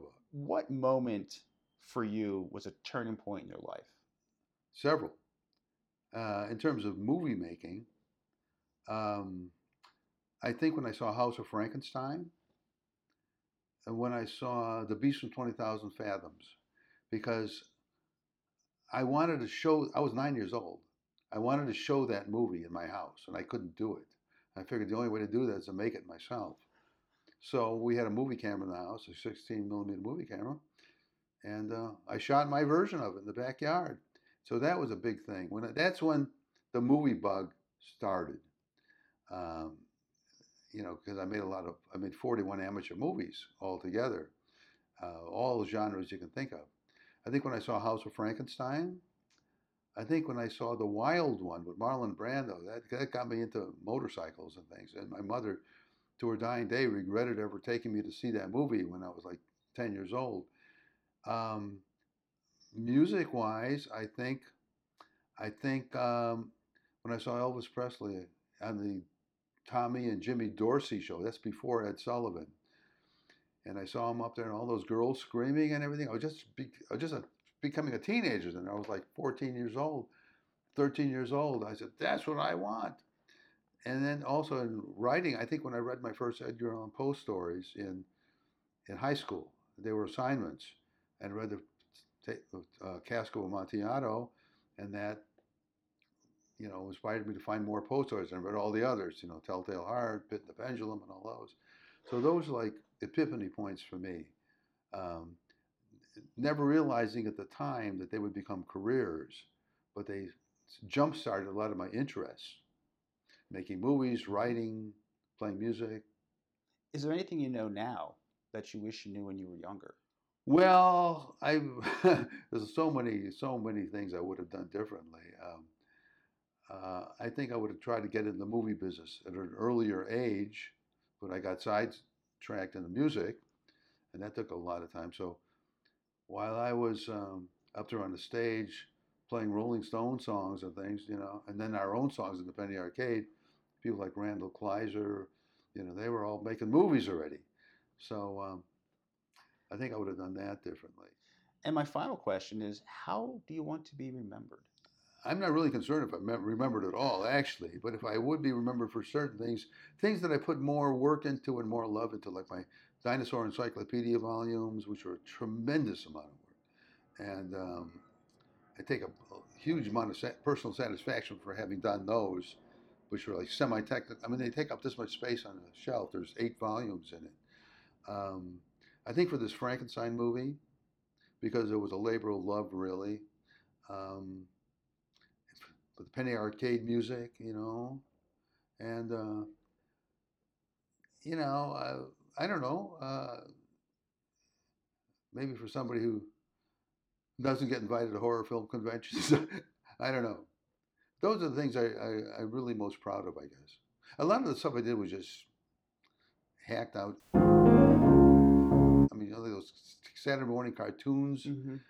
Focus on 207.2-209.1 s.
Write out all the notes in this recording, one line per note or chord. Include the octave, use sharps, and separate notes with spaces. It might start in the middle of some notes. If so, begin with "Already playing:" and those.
G#1 G#2 D#3 F4
A#3
C#4
D#4
C#2 C#3 F4
C#2 C#3